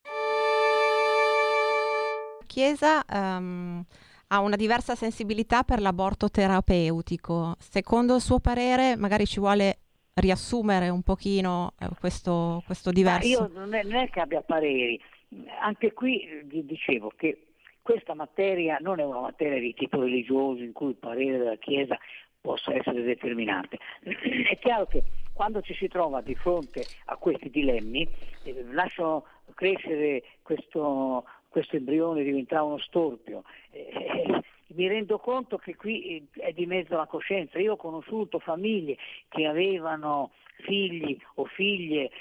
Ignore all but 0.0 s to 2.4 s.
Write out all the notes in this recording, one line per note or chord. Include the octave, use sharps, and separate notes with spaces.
A4 D5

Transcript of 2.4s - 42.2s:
Chiesa um, ha una diversa sensibilità per l'aborto terapeutico. Secondo il suo parere, magari ci vuole riassumere un pochino eh, questo, questo diverso? Ma io non è, non è che abbia pareri, anche qui vi dicevo che questa materia non è una materia di tipo religioso in cui il parere della Chiesa possa essere determinante. È chiaro che quando ci si trova di fronte a questi dilemmi, eh, lascio crescere questo, questo embrione, diventare uno storpio. Eh, mi rendo conto che qui è di mezzo la coscienza. Io ho conosciuto famiglie che avevano figli o figlie